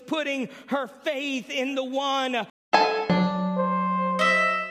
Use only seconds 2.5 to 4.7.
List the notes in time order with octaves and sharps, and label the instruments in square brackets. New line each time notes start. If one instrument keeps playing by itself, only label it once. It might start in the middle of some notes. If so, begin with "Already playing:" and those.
[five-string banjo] A4 G#5
[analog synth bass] F#3 [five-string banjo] D4
[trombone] C5
[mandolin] D#5 E5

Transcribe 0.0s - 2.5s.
putting her faith in the one